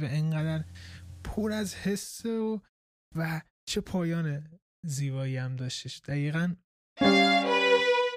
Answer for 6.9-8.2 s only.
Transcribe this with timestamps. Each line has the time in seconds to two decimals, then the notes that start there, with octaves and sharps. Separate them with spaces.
7.01 G3 C#4 F5
7.47 B4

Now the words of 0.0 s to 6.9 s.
انقدر پر از حس و و چه پایان زیبایی هم داشتش. دقیقا